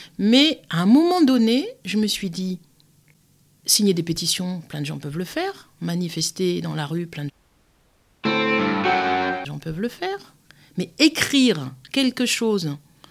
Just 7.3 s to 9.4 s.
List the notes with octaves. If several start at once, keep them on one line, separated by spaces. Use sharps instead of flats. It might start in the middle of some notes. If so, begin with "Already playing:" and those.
D2 A2 C4 A4
G2
F#2 F#3 F#4 G5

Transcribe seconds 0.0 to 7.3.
mais à un moment donné, je me suis dit, signer des pétitions, plein de gens peuvent le faire, manifester dans la rue, plein de